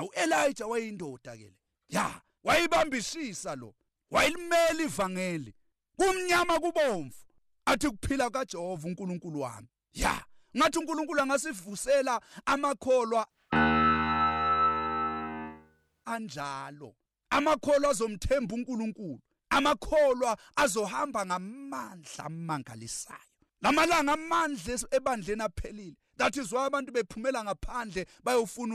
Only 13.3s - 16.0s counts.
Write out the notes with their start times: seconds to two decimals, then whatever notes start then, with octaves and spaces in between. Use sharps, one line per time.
13.52 D#2 E6 F#6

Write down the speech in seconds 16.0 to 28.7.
anjalo. Amakholwa azomthemba uNkulunkulu. Amakholwa azohamba ngamandla amangalisayo. Lamalanga amandla ebandleni aphelile. That is why abantu bephumela ngaphandle bayofuna